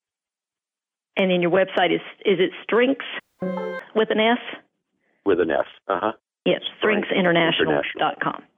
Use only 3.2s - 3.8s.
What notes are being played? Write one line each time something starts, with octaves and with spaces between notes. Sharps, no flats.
F#3 C5
A4